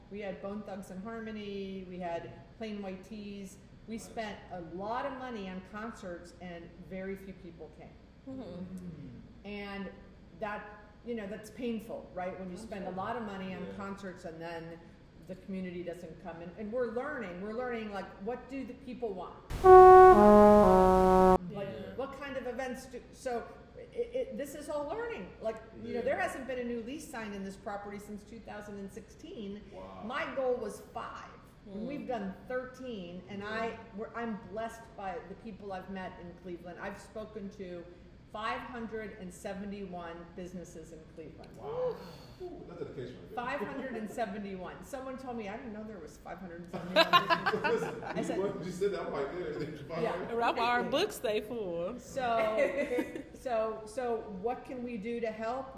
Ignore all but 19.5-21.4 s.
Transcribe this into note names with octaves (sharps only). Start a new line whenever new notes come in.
F#4
G#3
F#3